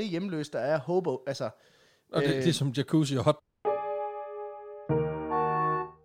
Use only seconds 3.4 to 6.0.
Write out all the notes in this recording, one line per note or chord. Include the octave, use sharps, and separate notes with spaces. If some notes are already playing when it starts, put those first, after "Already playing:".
G#4 D5
D#2 A#4
F#4 A5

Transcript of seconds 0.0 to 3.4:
hjemløse, der er hobo. Altså, og det, det er som jacuzzi og hot